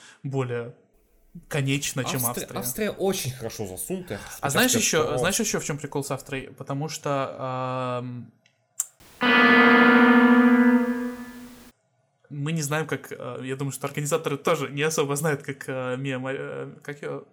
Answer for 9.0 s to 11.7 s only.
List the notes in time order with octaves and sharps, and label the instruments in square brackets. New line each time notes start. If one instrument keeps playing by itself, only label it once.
[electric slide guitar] A#3 B3